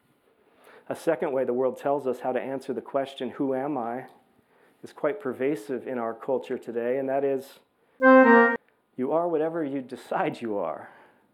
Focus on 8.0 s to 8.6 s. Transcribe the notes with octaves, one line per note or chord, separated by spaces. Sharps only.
C4 C5
A#3 A#4